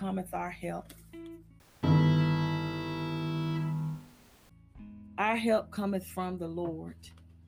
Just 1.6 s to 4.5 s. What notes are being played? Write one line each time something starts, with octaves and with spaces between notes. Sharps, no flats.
G1 D#3 E4